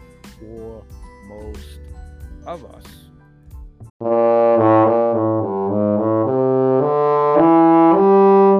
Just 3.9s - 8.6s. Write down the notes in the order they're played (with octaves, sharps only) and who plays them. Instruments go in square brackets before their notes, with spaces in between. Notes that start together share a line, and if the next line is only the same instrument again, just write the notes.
[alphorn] A#2
A2
A#2
A2
G2
G#2
A2
C3
D3
E3
G3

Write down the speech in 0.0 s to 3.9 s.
for most of us.